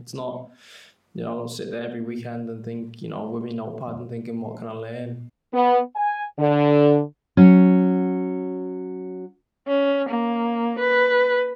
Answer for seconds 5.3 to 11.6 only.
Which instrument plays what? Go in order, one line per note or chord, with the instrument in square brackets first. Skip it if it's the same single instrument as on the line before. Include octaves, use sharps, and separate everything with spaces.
[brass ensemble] B3
G#5
D3
[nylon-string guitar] F#3 C#4
[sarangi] C#4
A#3
B4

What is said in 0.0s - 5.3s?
It's not you know, I don't sit there every weekend and think, you know, with my notepad and thinking, what can I learn?